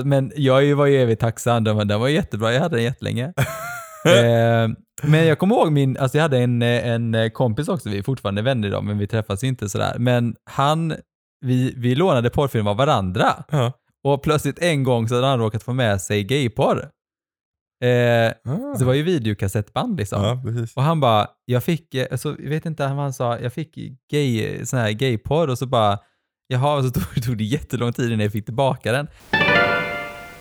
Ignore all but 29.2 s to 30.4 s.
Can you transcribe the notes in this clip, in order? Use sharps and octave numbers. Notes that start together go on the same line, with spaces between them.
A5
D5
B4
F5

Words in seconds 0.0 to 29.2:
Men jag var ju evigt tacksam, den var, den var jättebra, jag hade den jättelänge. eh, men jag kommer ihåg min, alltså jag hade en, en kompis också, vi är fortfarande vänner idag, men vi träffas inte sådär. Men han, vi, vi lånade porrfilm av varandra. Ja. Och plötsligt en gång så hade han råkat få med sig gayporr. Eh, Ah. det var ju videokassettband liksom. Ja. Och han bara, jag fick, alltså, jag vet inte vad han sa, jag fick gay, sån här gayporr och så bara, jaha, och så tog, tog det jättelång tid innan jag fick tillbaka den.